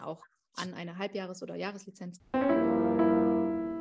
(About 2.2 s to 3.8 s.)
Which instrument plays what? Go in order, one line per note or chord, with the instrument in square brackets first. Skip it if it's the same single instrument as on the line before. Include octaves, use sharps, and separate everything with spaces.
[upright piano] C4
C#4
[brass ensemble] G2 F3 A#3 [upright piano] E4
[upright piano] E4